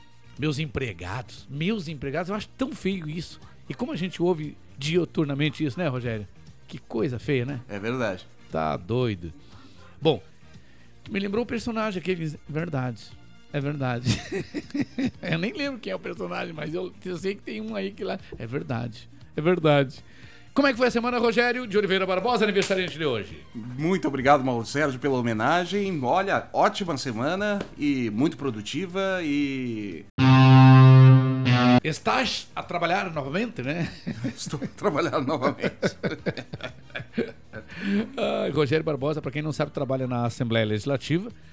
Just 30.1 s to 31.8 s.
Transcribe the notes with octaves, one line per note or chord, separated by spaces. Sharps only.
C3
B2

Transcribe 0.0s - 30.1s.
meus empregados, meus empregados, eu acho tão feio isso. E como a gente ouve dioturnamente isso, né, Rogério? Que coisa feia, né? É verdade. Tá doido. Bom, me lembrou o personagem aquele. Verdade. É verdade. eu nem lembro quem é o personagem, mas eu, eu sei que tem um aí que lá. É verdade. É verdade. Como é que foi a semana, Rogério de Oliveira Barbosa, aniversariante de hoje? Muito obrigado, Mauro Sérgio, pela homenagem. Olha, ótima semana e muito produtiva e.